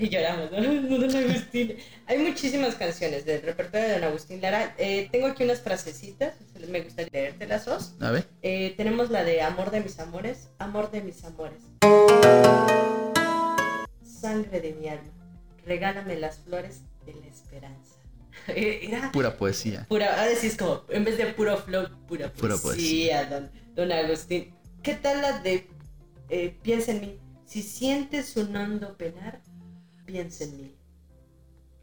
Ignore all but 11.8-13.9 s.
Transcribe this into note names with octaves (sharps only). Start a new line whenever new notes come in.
G#3
A#3
B2
A3
D#5
E4
C#5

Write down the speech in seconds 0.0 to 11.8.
Y lloramos, ¿no? Don Agustín. Hay muchísimas canciones del repertorio de Don Agustín Lara. Eh, tengo aquí unas frasecitas, me gustaría leértelas, Os. A ver. Eh, tenemos la de Amor de mis amores, Amor de mis amores,